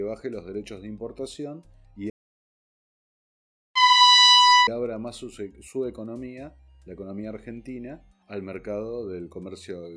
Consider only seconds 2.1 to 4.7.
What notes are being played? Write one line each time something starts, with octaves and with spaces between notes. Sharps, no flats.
B5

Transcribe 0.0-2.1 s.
baje los derechos de importación y